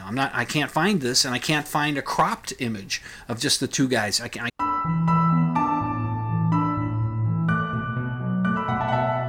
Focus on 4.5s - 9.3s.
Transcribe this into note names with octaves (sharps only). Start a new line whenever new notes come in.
D4 B5 E6
E3
E3 B5 E6
B3
D4 A5 D6
A2
A2
E3
D4 B5 E6
A2
A2
E3
A3 D6 F#6
B2
B2
F#3
A3 D6 F#6
B5 E6
B2 F#5 B5
E5 A5
F#5
B2 E5 A5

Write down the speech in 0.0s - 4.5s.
I'm not. I can't find this, and I can't find a cropped image of just the two guys. I can't. I